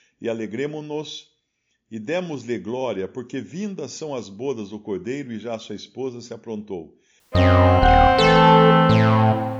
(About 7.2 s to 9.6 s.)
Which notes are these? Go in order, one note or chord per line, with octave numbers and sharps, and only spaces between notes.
F#2 C4 D#5
D#1 F#5 G5
E3 A3 A4
A2